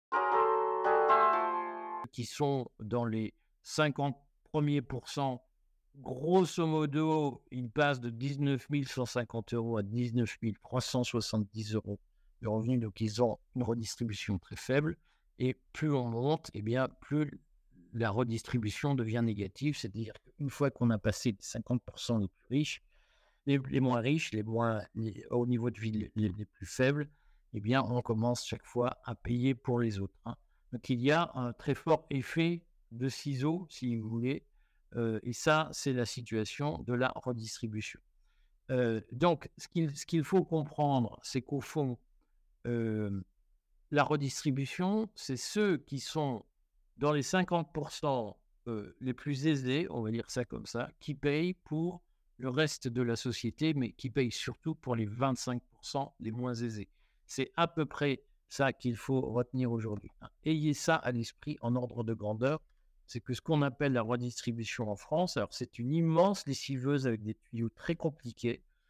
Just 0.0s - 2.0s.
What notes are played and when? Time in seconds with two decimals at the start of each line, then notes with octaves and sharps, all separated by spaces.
0.12 F#3 G#4 A#4 C5
0.31 F#3 A4 C5
0.84 G3 F#4 G#4 A4
1.08 A3 C5 E5 G#5
1.33 F3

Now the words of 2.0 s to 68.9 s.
qui sont dans les 50 premiers pourcents, grosso modo, ils passent de 19 150 euros à 19 370 euros de revenus, donc ils ont une redistribution très faible. Et plus on monte, eh bien, plus la redistribution devient négative, c'est-à-dire qu'une fois qu'on a passé les 50% les plus riches, les, moins riches, les moins au niveau de vie les, plus faibles, eh bien, on commence chaque fois à payer pour les autres. Hein. Donc, il y a un très fort effet de ciseaux, si vous voulez, euh, et ça, c'est la situation de la redistribution. Euh, donc, ce qu'il faut comprendre, c'est qu'au fond, euh, la redistribution, c'est ceux qui sont dans les 50% euh, les plus aisés, on va dire ça comme ça, qui payent pour le reste de la société, mais qui payent surtout pour les 25% les moins aisés. C'est à peu près ça qu'il faut retenir aujourd'hui. Ayez ça à l'esprit en ordre de grandeur. C'est que ce qu'on appelle la redistribution en France, alors c'est une immense lessiveuse avec des tuyaux très compliqués.